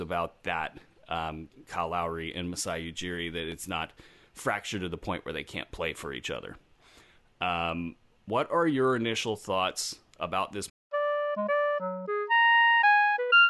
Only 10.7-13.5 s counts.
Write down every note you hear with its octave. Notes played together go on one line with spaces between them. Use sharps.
D5
G#3
D5
F#3
G#4
A#5
G#5
B4
F6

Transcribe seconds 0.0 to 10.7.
about that. Um, Kyle Lowry and Masai Ujiri, that it's not fractured to the point where they can't play for each other. Um, what are your initial thoughts about this